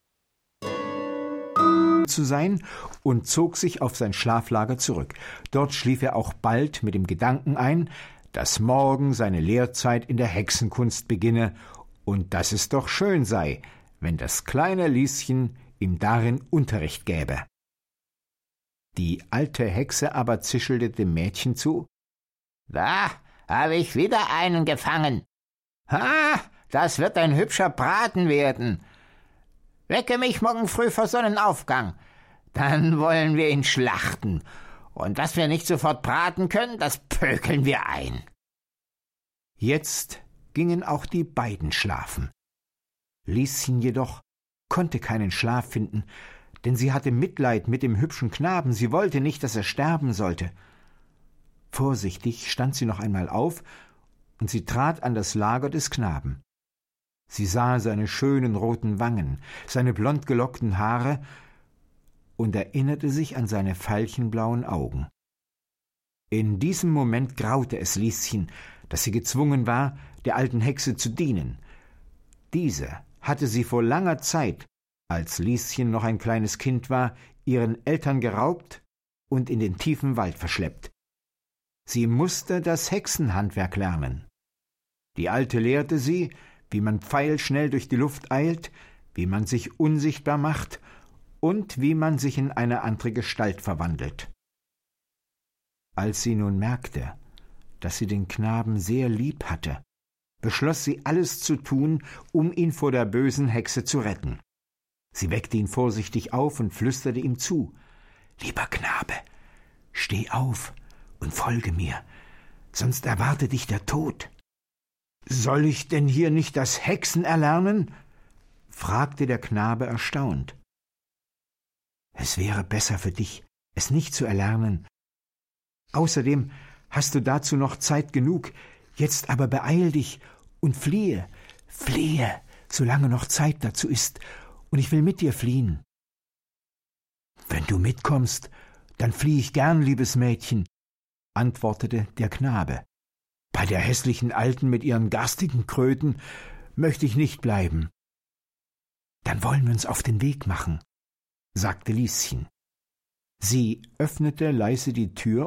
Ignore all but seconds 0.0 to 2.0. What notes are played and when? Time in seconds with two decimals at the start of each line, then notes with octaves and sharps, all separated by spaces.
0.62 D4 B4 C#5
1.56 F#3 E4 D#6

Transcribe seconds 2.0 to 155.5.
zu sein, und zog sich auf sein Schlaflager zurück. Dort schlief er auch bald mit dem Gedanken ein, dass morgen seine Lehrzeit in der Hexenkunst beginne und dass es doch schön sei, wenn das kleine Lieschen ihm darin Unterricht gäbe. Die alte Hexe aber zischelte dem Mädchen zu Da habe ich wieder einen gefangen. Ha, das wird ein hübscher Braten werden. Wecke mich morgen früh vor Sonnenaufgang. Dann wollen wir ihn schlachten. Und was wir nicht sofort braten können, das pökeln wir ein. Jetzt gingen auch die beiden schlafen. Lieschen jedoch konnte keinen Schlaf finden, denn sie hatte Mitleid mit dem hübschen Knaben, sie wollte nicht, dass er sterben sollte. Vorsichtig stand sie noch einmal auf, und sie trat an das Lager des Knaben. Sie sah seine schönen roten Wangen, seine blond gelockten Haare und erinnerte sich an seine veilchenblauen Augen. In diesem Moment graute es Lieschen, dass sie gezwungen war, der alten Hexe zu dienen. Diese hatte sie vor langer Zeit, als Lieschen noch ein kleines Kind war, ihren Eltern geraubt und in den tiefen Wald verschleppt. Sie musste das Hexenhandwerk lernen. Die Alte lehrte sie, wie man pfeilschnell durch die Luft eilt, wie man sich unsichtbar macht und wie man sich in eine andere Gestalt verwandelt. Als sie nun merkte, dass sie den Knaben sehr lieb hatte, beschloss sie alles zu tun, um ihn vor der bösen Hexe zu retten. Sie weckte ihn vorsichtig auf und flüsterte ihm zu Lieber Knabe, steh auf und folge mir, sonst erwarte dich der Tod. Soll ich denn hier nicht das Hexen erlernen? fragte der Knabe erstaunt. Es wäre besser für dich, es nicht zu erlernen. Außerdem hast du dazu noch Zeit genug, jetzt aber beeil dich und fliehe, fliehe, solange noch Zeit dazu ist, und ich will mit dir fliehen. Wenn du mitkommst, dann fliehe ich gern, liebes Mädchen, antwortete der Knabe. Bei der hässlichen Alten mit ihren garstigen Kröten möchte ich nicht bleiben. Dann wollen wir uns auf den Weg machen, sagte Lieschen. Sie öffnete leise die Tür